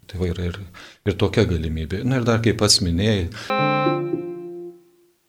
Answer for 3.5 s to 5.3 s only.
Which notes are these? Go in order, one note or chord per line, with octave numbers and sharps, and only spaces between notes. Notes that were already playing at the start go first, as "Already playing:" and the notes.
Already playing: G#3 C4
D3
F3
F3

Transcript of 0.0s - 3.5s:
Tai va yra ir, ir tokia galimybė. Na ir dar kaip pats minėjai,